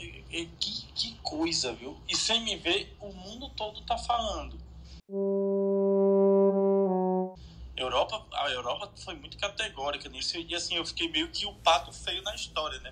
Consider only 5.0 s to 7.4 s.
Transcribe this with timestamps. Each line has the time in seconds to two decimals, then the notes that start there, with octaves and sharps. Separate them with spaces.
5.11 G3
6.52 G3
6.86 F#3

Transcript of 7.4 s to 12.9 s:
Europa, a Europa foi muito categórica nisso. E assim, eu fiquei meio que o pato feio na história, né?